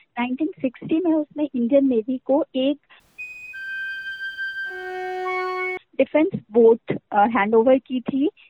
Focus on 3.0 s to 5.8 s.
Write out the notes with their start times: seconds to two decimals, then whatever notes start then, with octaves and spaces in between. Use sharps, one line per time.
3.18 D#7
3.53 G6
4.70 F#4
5.25 C#6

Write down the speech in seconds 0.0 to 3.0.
1960 में उसने इंडियन नेवी को एक